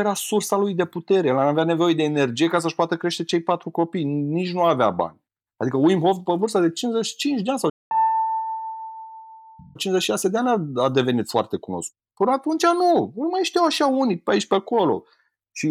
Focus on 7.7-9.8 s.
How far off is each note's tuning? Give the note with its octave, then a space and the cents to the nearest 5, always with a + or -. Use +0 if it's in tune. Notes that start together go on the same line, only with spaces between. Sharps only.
A5 +20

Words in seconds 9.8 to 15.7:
56 de ani, a devenit foarte cunoscut. Până atunci nu. Nu mai știau așa unii pe aici, pe acolo. Și